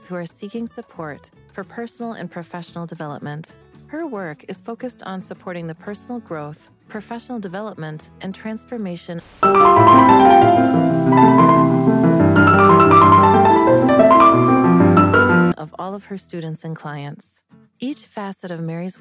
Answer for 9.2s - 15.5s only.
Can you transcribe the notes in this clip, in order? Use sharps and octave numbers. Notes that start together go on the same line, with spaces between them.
G3 E6
D6
F4 C6
A2 B5
C6
C4
B5
G3 A5
G5
F4
G5
A2 F5
C4
E3
C3
C3
B5
A5
A3
B5
E3 C6
C6
C3
C3
A3
E3
G2
G2 F6
E6
G3
D6
E3 C6
E6
G2
D6
G2 C6
C6
G3
A5
A3 G5
A5
E4
B5
B2 C5
C4
D5
A3 E5
C6
E4
D6
B2
C4
F3
G2
G2 E6
B3 F6
F3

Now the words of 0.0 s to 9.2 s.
who are seeking support for personal and professional development. Her work is focused on supporting the personal growth professional development, and transformation